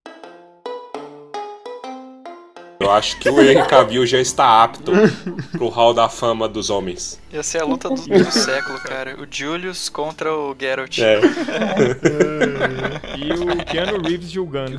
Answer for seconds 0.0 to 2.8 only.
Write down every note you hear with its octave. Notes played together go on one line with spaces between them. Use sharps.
E4
F3
B4
D3
G#4
B4
C4
F4
F3